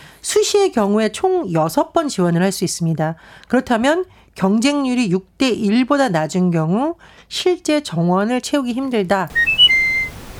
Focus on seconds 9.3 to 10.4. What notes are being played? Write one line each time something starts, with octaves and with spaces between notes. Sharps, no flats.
A#6
E7
F#7
C7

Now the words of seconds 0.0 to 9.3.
수시의 경우에 총 6번 지원을 할 수 있습니다. 그렇다면 경쟁률이 6대 1보다 낮은 경우 실제 정원을 채우기 힘들다.